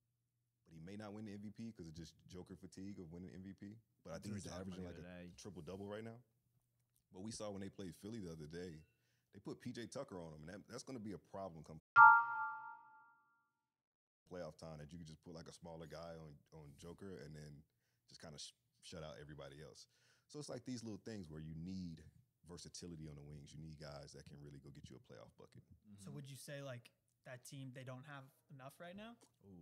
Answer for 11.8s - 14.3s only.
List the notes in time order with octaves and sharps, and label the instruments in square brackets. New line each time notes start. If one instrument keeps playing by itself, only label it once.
[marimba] A5 A#5 D6 F6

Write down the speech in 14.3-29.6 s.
playoff time. That you could just put like a smaller guy on on Joker, and then just kind of sh- shut out everybody else. So it's like these little things where you need versatility on the wings. You need guys that can really go get you a playoff bucket. so would you say like that team they don't have enough right now?